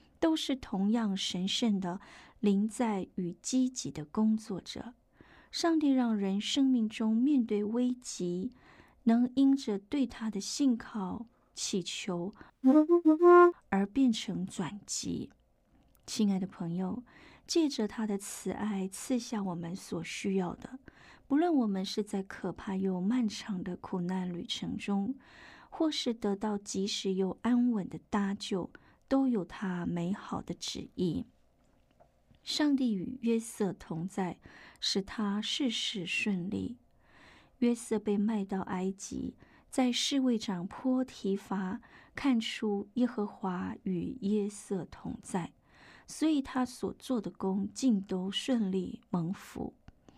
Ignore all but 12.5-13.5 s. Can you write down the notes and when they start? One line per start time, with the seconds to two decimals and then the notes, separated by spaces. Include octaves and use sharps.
12.64 C4
12.73 D#4
12.88 F4
13.05 D#4
13.20 F4